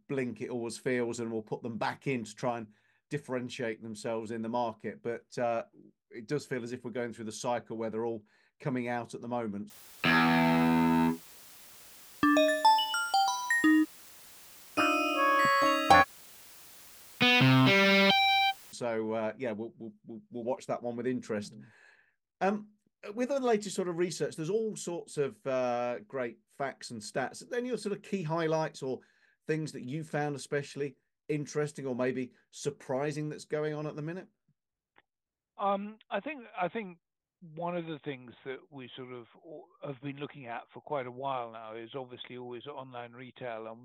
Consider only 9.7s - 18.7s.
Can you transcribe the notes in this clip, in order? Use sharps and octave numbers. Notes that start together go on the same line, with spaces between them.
E2
D4
D#5
A6
A5
F#7
F6
G5
B5
A#6
D#4
D4 D#4 F4 D#6 E6 D#7
C#5
A#6 B6
C#4 D#4 G#6 F7
F2 D4 C#5 G5
B3
C3
G3
G5